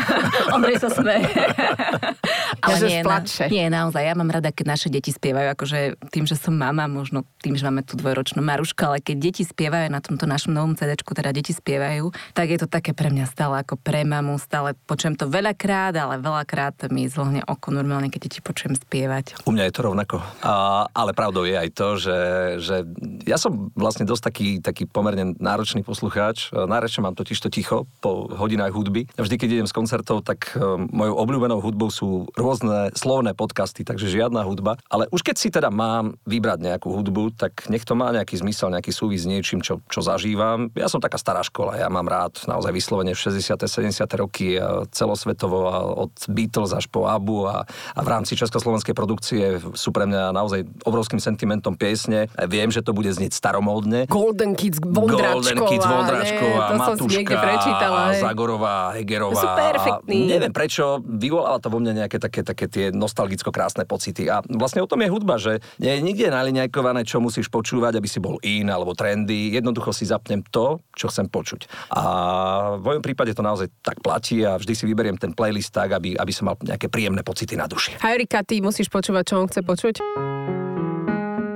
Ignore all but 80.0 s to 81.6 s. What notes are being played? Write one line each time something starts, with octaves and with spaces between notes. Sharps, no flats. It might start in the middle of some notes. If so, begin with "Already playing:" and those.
Already playing: G#4
C#3
F#3
E3
G#3
G#3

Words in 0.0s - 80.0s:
Ondrej sa smeje. Ja, že nie, plače. nie, naozaj, ja mám rada, keď naše deti spievajú, akože tým, že som mama, možno tým, že máme tú dvojročnú Marušku, ale keď deti spievajú na tomto našom novom CD, teda deti spievajú, tak je to také pre mňa stále ako pre mamu, stále počujem to veľakrát, ale veľakrát mi zlhne oko normálne, keď deti počujem spievať. U mňa je to rovnako. A, ale pravdou je aj to, že, že ja som vlastne dosť taký, taký pomerne náročný poslucháč. Náročne mám totiž to ticho po hodinách hudby. Vždy, keď idem z koncertov, tak e, mojou obľúbenou hudbou sú rôzne slovné podcasty, takže žiadna hudba. Ale už keď si teda mám vybrať nejakú hudbu, tak nech to má nejaký zmysel, nejaký súvis s niečím, čo, čo zažívam. Ja som taká stará škola, ja mám rád naozaj vyslovene 60. 70. roky a celosvetovo a od Beatles až po Abu a, a v rámci československej produkcie sú pre mňa naozaj obrovským sentimentom piesne. Viem, že to bude znieť staromódne. Golden Kids Vondračková. Golden Kids Vondračková, niekde Matuška. Zagorová, Hegerová. To sú perfektní. Neviem prečo, vyvolala to vo mne nejaké také, také tie nostalgicko krásne pocity. A vlastne o tom je hudba, že nie je nikde naliňajkované, čo musíš počúvať, aby si bol in alebo trendy. Jednoducho si zapnem to, čo chcem počuť. A v mojom prípade to naozaj tak platí a vždy si vyberiem ten playlist tak, aby, aby som mal nejaké príjemné pocity na duši. A Erika, ty musíš počúvať, čo on chce počuť?